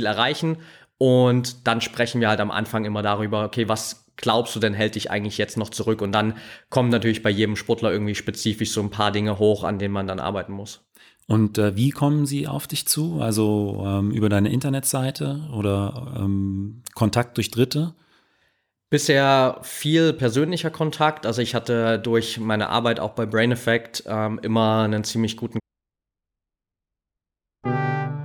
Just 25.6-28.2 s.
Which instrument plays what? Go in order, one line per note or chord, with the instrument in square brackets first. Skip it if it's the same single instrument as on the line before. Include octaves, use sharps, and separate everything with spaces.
[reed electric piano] B2 [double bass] D3 [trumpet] G4